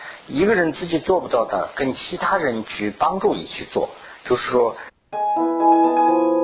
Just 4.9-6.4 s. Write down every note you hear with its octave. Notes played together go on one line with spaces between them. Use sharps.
G#3 G#5
B3 E4
G#3 G#5
G#5
B3 E4 A5
G#5
F3 G#5